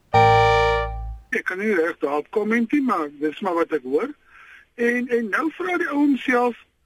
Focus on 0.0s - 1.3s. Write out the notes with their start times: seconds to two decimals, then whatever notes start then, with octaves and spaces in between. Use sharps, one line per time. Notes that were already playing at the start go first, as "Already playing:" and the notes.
0.14 A1 A#4 D5 G5